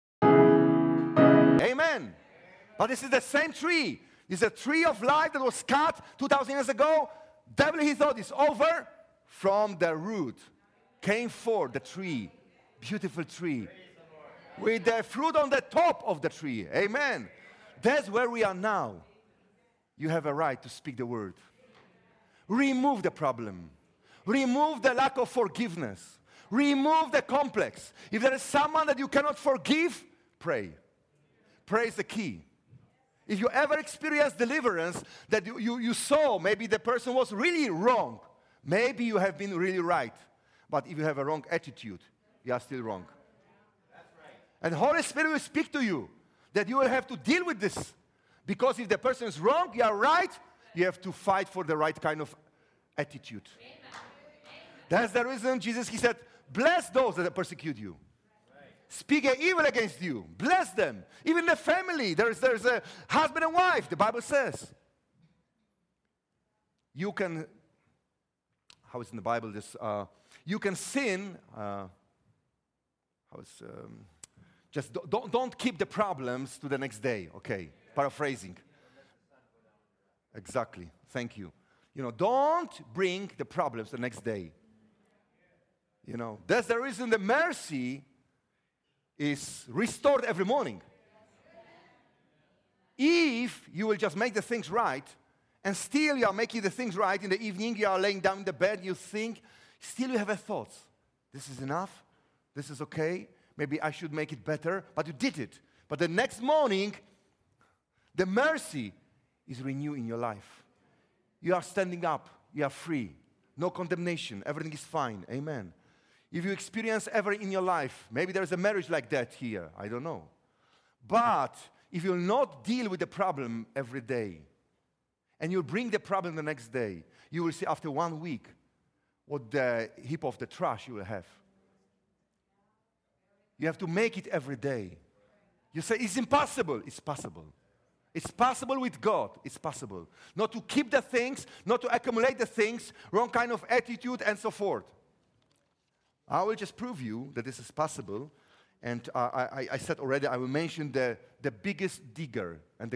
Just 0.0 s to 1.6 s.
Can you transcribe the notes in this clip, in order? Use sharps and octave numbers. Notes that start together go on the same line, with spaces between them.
C#3 E3 B3 G#4
C#3 E3 B3 D#5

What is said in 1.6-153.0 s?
Amen. But this is the same tree. It's a tree of life that was cut 2,000 years ago. Devil, he thought it's over. From the root came forth the tree, beautiful tree, with the fruit on the top of the tree. Amen. That's where we are now. You have a right to speak the word. Remove the problem. Remove the lack of forgiveness. Remove the complex. If there is someone that you cannot forgive, pray. Pray is the key. If you ever experience deliverance that you, you, you, saw maybe the person was really wrong, maybe you have been really right. But if you have a wrong attitude, you are still wrong. Right. And Holy Spirit will speak to you that you will have to deal with this. Because if the person is wrong, you are right, you have to fight for the right kind of attitude. Amen. That's the reason Jesus, he said, bless those that persecute you. Speak evil against you. Bless them. Even the family. There's, there's a husband and wife, the Bible says. You can, how is in the Bible this? Uh, you can sin. Uh, how is, um, just don't, don't keep the problems to the next day. Okay, paraphrasing. Exactly. Thank you. You know, don't bring the problems the next day. You know, that's the reason the mercy is restored every morning. If you will just make the things right, and still you are making the things right in the evening, you are laying down in the bed, you think, still you have a thought. This is enough. This is okay. Maybe I should make it better, but you did it. But the next morning, the mercy is renewed in your life. You are standing up, you are free, no condemnation, everything is fine. Amen. If you experience ever in your life, maybe there's a marriage like that here, I don't know. But if you'll not deal with the problem every day, and you'll bring the problem the next day, you will see after one week what the heap of the trash you will have. You have to make it every day. You say, it's impossible. It's possible. It's possible with God. It's possible. Not to keep the things, not to accumulate the things, wrong kind of attitude, and so forth. I will just prove you that this is possible. And uh, I, I, said already, I will mention the, the biggest digger and the